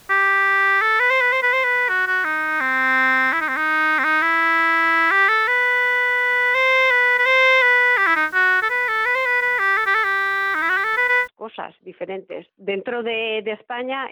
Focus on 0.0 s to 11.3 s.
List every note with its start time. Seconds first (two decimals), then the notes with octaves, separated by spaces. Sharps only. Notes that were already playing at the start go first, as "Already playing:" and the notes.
0.10 G4
0.82 A4
1.00 B4
1.10 C5
1.21 B4
1.33 C5
1.43 B4
1.53 C5
1.64 B4
1.89 F#4
2.07 F#4
2.25 D#4
2.61 C4
3.33 E4
3.41 D#4
3.48 C4
3.57 D#4
3.99 C4
4.04 D#4
4.22 E4
5.11 G4
5.29 A4
5.48 B4
6.55 C5
6.91 B4
7.19 B4
7.26 C5
7.62 B4
7.98 G4
8.07 E4
8.16 D#4
8.34 F#4
8.62 A4
8.70 B4
8.88 A4
9.05 B4
9.15 C5
9.26 B4
9.41 B4
9.59 G4
9.78 A4
9.86 G4
9.95 A4
10.04 G4
10.55 D#4
10.62 E4
10.69 F#4
10.77 G4
10.84 A4
10.97 B4
11.09 B4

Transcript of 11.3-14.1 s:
cosas diferentes dentro de, España